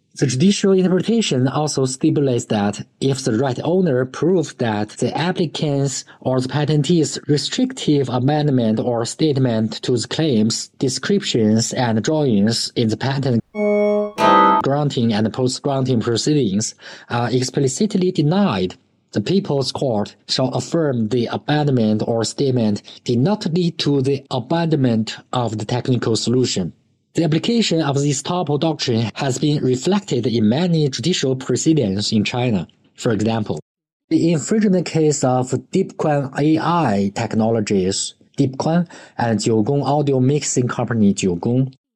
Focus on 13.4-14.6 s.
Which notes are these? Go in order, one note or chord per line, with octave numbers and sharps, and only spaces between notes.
G#3 C#6
G3 A3 C4 D#4 E4 B4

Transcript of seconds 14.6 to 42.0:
granting and post-granting proceedings are explicitly denied, the People's Court shall affirm the abandonment or statement did not lead to the abandonment of the technical solution. The application of this estoppel doctrine has been reflected in many judicial proceedings in China. For example, the infringement case of DeepQuan AI Technologies, DeepQuan, and Jiugong Audio Mixing Company, Jiugong,